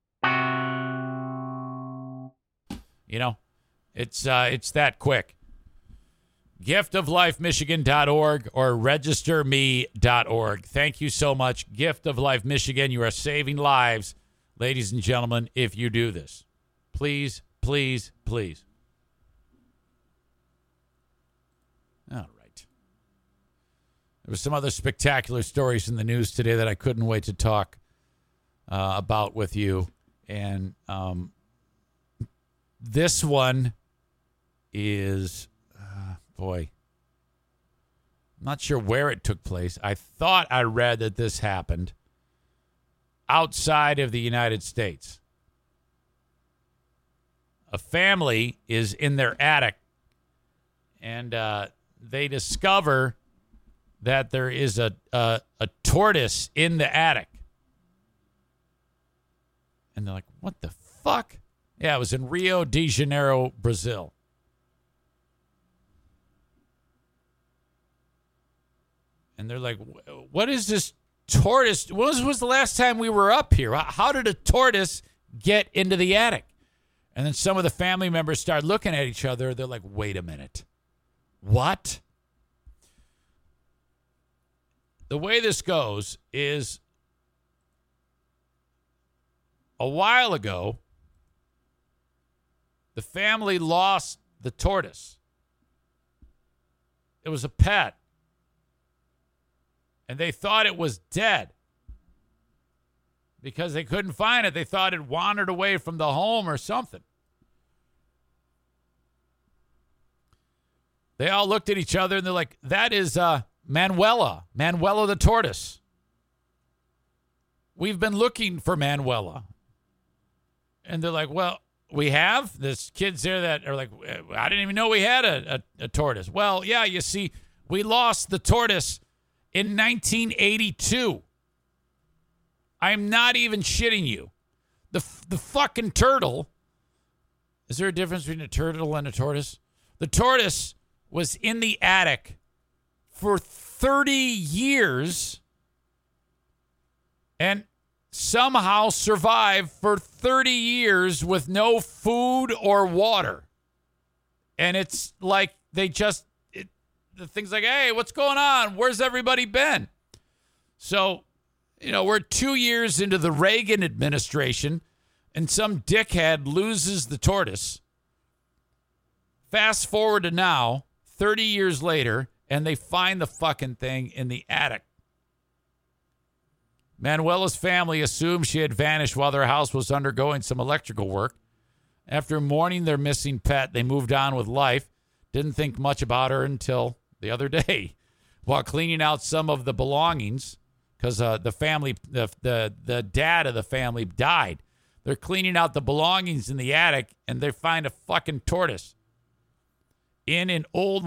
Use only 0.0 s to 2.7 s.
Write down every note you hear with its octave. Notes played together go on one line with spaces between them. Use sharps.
C3 F#4